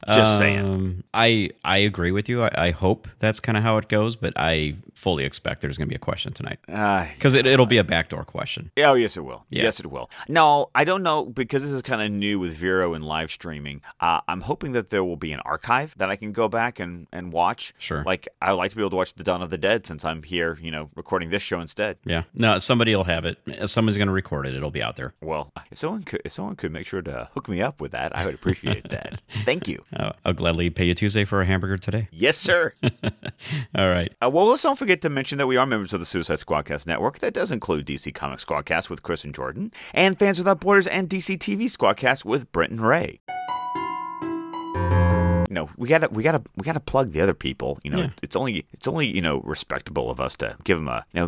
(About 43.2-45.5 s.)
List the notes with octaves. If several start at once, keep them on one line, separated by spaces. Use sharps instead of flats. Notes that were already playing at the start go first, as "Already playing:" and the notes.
F#5
B5
F4
E4
B5
F2
F2
G#2